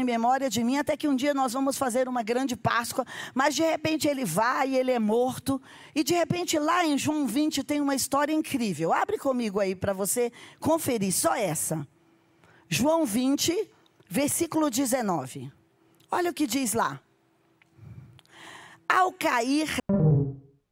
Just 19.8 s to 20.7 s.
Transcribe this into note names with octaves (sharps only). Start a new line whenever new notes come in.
G3
D#3
C#3